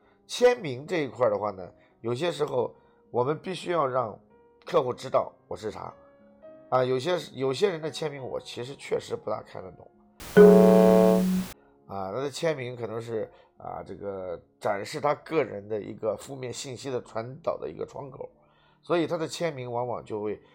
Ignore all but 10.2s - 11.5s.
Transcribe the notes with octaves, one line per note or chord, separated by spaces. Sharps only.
A2 F#3 G#4